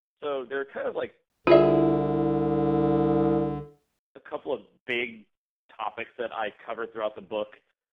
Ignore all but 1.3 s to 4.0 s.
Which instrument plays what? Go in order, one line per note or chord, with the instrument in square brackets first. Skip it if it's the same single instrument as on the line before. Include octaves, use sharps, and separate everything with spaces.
[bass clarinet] C2 [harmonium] D3 [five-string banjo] E4 G#4 E5 [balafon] F4 D5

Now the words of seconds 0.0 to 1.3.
So there are kind of like